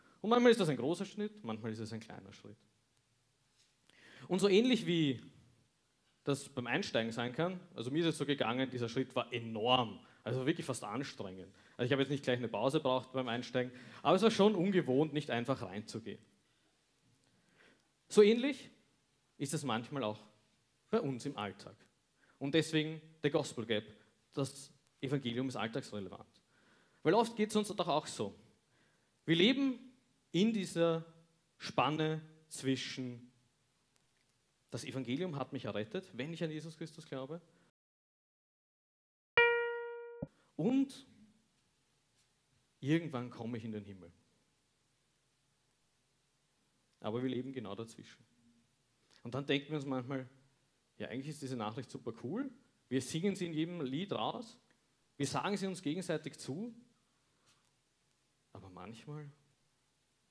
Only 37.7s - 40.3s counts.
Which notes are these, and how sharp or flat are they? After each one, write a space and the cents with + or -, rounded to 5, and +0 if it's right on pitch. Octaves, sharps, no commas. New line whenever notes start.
A#4 +25